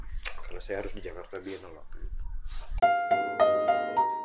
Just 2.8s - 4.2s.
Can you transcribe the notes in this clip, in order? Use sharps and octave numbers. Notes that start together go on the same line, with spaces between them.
F5
F5
D#5
F5
A#5